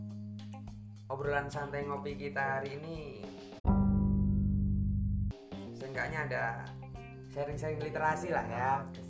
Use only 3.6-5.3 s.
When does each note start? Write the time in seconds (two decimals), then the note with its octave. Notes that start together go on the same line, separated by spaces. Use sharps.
3.65 D1 G1 G3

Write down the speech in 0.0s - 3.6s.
obrolan santai ngopi kita hari ini